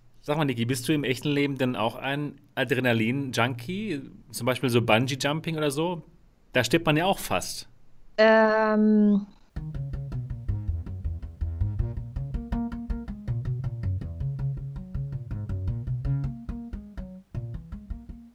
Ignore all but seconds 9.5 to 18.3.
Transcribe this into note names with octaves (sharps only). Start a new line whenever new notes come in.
D#3
C#3
C#3
B2
A#2
G#2
E2
F#2
E2
E2
E2
G#2
A#2
A#2
C#3
A#3
A#3
A#3
A#3
G#3
A#2
B2
A#2
F#2
E2
C#3
C#3
C#3
F#3
C#3
A#2
G#2
F#2
A#2
B2
C#3
A#3
A#3
G#3
F#3
A#2
E3
G#3
A#3
A#3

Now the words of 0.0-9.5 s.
sag mal, Niki, bist du im echten Leben denn auch ein Adrenalin-Junkie? Zum Beispiel so Bungee-Jumping oder so? Da stirbt man ja auch fast. Ähm,